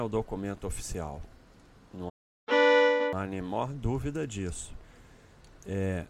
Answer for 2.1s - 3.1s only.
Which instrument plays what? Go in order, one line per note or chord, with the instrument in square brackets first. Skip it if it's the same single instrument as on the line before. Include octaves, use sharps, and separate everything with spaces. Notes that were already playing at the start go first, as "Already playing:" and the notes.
[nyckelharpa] D4 B4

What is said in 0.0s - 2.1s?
o documento oficial. Não